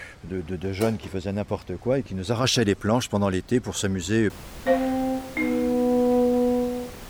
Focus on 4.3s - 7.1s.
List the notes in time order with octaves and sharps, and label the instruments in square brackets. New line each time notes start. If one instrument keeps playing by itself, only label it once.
[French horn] C4 [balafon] C5 F5
[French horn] B3 [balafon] D#4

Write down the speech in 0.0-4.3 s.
de, jeunes qui faisaient n'importe quoi et qui nous arrachaient les planches pendant l'été pour s'amuser